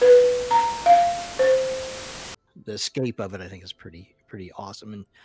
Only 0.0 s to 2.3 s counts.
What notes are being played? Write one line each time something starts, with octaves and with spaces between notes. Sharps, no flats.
B4
A#5
F5
C5